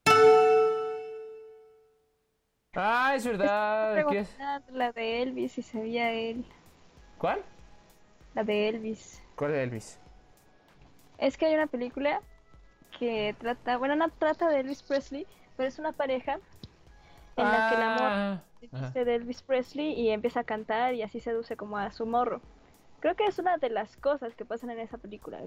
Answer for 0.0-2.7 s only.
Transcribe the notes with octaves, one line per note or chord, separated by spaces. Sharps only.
A4 F#5